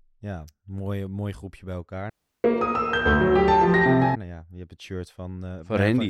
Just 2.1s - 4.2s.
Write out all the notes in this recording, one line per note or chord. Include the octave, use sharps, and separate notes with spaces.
A#3
D#6
E6
G6
D2
F#3
G4
A5
F3
A#6
C3
G#5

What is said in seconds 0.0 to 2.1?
Ja, mooi, mooi groepje bij elkaar.